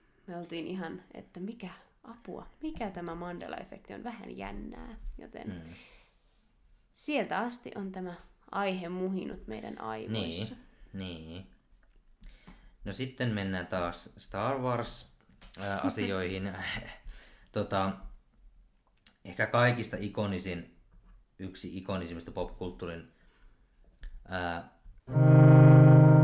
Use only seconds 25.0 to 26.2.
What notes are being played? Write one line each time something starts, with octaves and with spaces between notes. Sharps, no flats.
C3 D#3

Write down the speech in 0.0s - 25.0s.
me oltiin ihan, että mikä apua, mikä tämä Mandela-efekti on vähän jännää, joten mm. sieltä asti on tämä aihe muhinut meidän aivoissa. Niin, niin. No sitten mennään taas Star Wars-asioihin. tota, ehkä kaikista ikonisin, yksi ikonisimmista popkulttuurin ää,